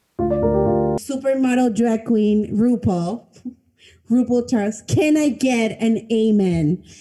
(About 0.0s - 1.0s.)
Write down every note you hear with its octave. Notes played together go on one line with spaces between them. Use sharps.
D2 F4
D5
D2 A#4
G4
D2 F4